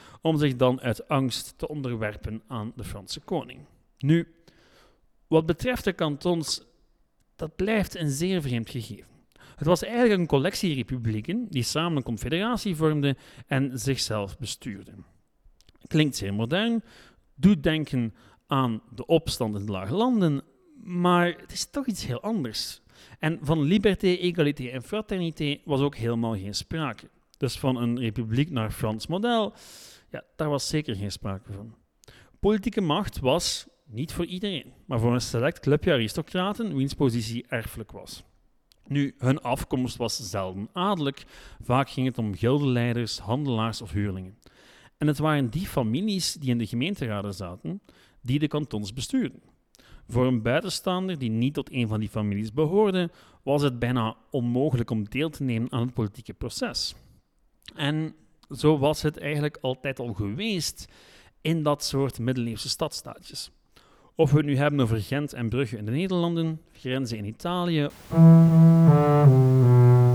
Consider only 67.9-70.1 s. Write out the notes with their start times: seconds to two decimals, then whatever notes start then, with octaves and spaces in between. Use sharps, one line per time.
68.13 E3
68.51 E3
68.87 D3
69.26 C3
69.62 B2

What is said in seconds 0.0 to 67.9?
om zich dan uit angst te onderwerpen aan de Franse koning. Nu, wat betreft de kantons, dat blijft een zeer vreemd gegeven. Het was eigenlijk een collectie republieken die samen een confederatie vormden en zichzelf bestuurden. Klinkt zeer modern, doet denken aan de opstand in de lage landen, maar het is toch iets heel anders. En van liberté, égalité en fraternité was ook helemaal geen sprake. Dus van een republiek naar Frans model, ja, daar was zeker geen sprake van. Politieke macht was niet voor iedereen, maar voor een select clubje aristocraten wiens positie erfelijk was. Nu, hun afkomst was zelden adellijk, vaak ging het om gildeleiders, handelaars of huurlingen. En het waren die families die in de gemeenteraden zaten, die de kantons bestuurden. Voor een buitenstaander die niet tot een van die families behoorde, was het bijna onmogelijk om deel te nemen aan het politieke proces. En zo was het eigenlijk altijd al geweest in dat soort middeleeuwse stadstaatjes. Of we het nu hebben over Gent en Brugge in de Nederlanden, Grenzen in Italië